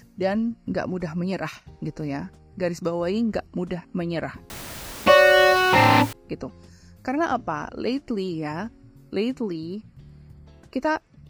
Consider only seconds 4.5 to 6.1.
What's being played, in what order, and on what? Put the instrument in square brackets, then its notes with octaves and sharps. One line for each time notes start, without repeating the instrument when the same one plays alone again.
[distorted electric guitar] F#4 [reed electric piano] C#5 D5
[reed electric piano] A2 A#5 [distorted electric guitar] C4 D4